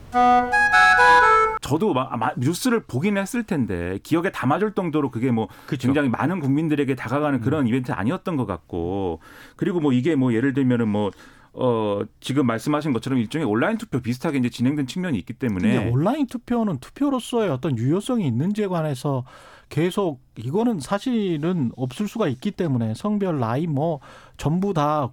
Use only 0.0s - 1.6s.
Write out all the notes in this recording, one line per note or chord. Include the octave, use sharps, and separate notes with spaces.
B3
G#5
F#5 G#5 E6
B4 G#5
A4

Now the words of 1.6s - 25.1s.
저도 마, 마, 뉴스를 보긴 했을 텐데 기억에 담아줄 정도로 그게 뭐 그쵸. 굉장히 많은 국민들에게 다가가는 그런 음. 이벤트 아니었던 것 같고 그리고 뭐 이게 뭐 예를 들면은 뭐 어, 지금 말씀하신 것처럼 일종의 온라인 투표 비슷하게 이제 진행된 측면이 있기 때문에. 온라인 투표는 투표로서의 어떤 유효성이 있는지에 관해서 계속 이거는 사실은 없을 수가 있기 때문에 성별, 나이 뭐 전부 다